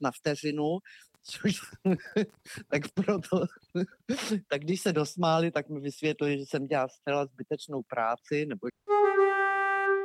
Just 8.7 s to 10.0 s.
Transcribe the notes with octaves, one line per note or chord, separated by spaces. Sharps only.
G#4
G4
G4